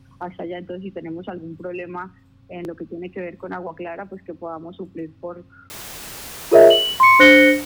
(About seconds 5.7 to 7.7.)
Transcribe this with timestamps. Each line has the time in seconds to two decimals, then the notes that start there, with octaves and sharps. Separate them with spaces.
6.51 F4 G#4 A#4 C#5 D#5 E5
6.70 F#7
7.00 C6 C#7
7.19 D4 C5 F#6 A#6 C#7 G7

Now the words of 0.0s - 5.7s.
hasta allá. Entonces, si tenemos algún problema en lo que tiene que ver con Agua Clara, pues que podamos suplir por,